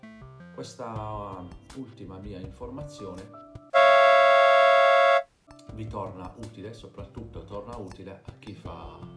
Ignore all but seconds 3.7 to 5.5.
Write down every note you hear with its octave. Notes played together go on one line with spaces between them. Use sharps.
C#5 E5 F5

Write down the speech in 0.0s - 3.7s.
Questa ultima mia informazione